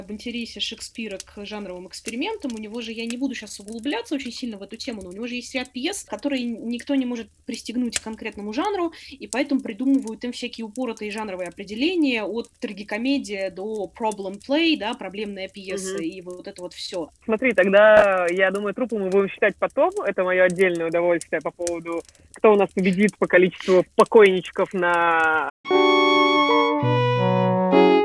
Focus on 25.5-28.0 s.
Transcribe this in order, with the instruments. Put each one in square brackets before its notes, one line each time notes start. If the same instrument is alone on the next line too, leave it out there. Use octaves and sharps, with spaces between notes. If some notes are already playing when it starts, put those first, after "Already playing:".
[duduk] D4 [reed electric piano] F#4 G4 [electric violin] C#6
[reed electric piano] A#4 B5
[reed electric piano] B2 [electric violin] B4
[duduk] F#3
[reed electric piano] C#4 E4 F#4 [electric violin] G#4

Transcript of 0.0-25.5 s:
об интересе Шекспира к жанровым экспериментам. У него же, я не буду сейчас углубляться очень сильно в эту тему, но у него же есть ряд пьес, которые никто не может пристегнуть к конкретному жанру, и поэтому придумывают им всякие упоротые жанровые определения от трагикомедия до problem play, да, проблемная пьеса угу. и вот это вот все. Смотри, тогда, я думаю, трупы мы будем считать потом, это мое отдельное удовольствие по поводу, кто у нас победит по количеству покойничков на